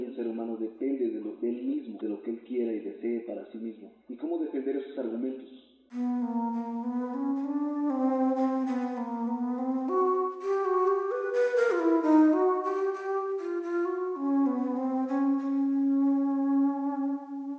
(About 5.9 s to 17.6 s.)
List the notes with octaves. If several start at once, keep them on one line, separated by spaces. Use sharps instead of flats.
B3
A#3
A#3
B3
C#4
C#4
D4
C4
C4
B3
A#3
B3
C4
F#4
G4
F#4
G4
B4
B4
A#4
F4
E4
D#4
F#4
G4
G4
F4
F4
F#4
C#4
B3
C4
C#4
C#4